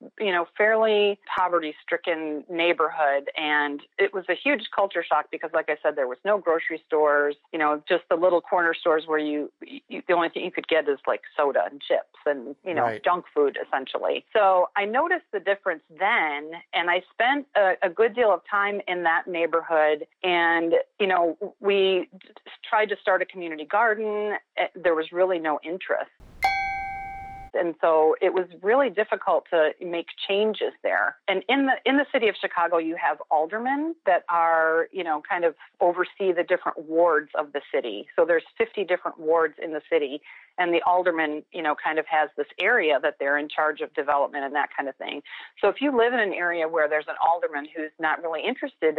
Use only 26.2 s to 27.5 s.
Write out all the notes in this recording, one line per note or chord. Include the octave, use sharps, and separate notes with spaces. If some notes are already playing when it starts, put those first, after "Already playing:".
G5 C7